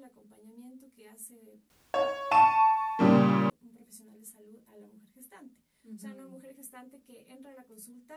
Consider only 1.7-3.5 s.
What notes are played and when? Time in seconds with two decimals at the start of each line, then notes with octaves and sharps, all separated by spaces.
1.94 C#5
2.31 A5 C#6 D#7 E7
2.99 A#2 C#3 G3 A#3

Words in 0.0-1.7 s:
acompañamiento que hace